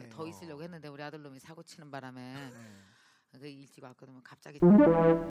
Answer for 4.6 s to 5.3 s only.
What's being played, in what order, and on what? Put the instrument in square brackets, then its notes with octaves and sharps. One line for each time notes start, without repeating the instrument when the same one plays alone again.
[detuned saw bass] F3
G#3
D4
E3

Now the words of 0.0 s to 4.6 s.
네. 더 있으려고 했는데 우리 아들놈이 사고 치는 바람에 네. 그 일찍 왔거든요. 갑자기